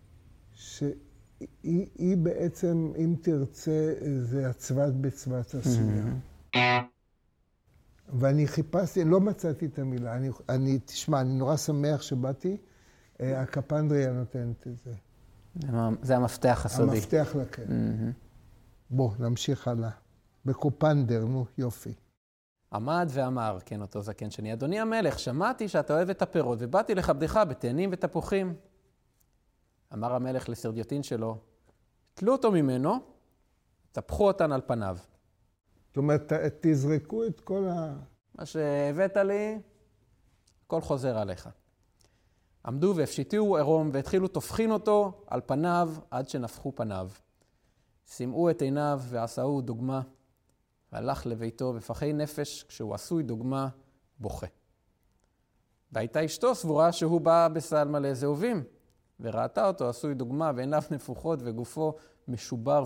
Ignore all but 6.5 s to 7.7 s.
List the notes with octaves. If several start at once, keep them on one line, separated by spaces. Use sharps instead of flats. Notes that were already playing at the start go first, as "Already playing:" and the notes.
B2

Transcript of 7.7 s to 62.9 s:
ואני חיפשתי, לא מצאתי את המילה. אני, אני, תשמע, אני נורא שמח שבאתי, אה, הקפנדריה נותנת את זה. זה המפתח הסודי. המפתח לקן. מהמם. בוא, נמשיך הלאה. בקופנדר, נו, יופי. עמד ואמר, כן, אותו זקן שני, אדוני המלך, שמעתי שאתה אוהב את הפירות, ובאתי לכבדך בתאנים ותפוחים. אמר המלך לסרדיוטין שלו, תלו אותו ממנו, טפחו אותן על פניו. זאת אומרת, תזרקו את כל ה... מה שהבאת לי, הכל חוזר עליך. עמדו והפשיטו עירום והתחילו טופחין אותו על פניו עד שנפחו פניו. שימאו את עיניו ועשאו דוגמה, והלך לביתו בפחי נפש, כשהוא עשוי דוגמה, בוכה. והייתה אשתו סבורה שהוא בא בסל מלא זהובים, וראתה אותו עשוי דוגמה ועיניו נפוחות וגופו משובר